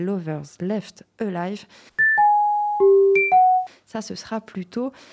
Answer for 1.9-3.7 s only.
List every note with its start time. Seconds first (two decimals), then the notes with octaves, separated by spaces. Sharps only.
1.99 A6
2.18 G#5
2.80 G4
3.15 D7
3.32 F#5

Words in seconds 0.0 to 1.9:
Lovers Left Alive.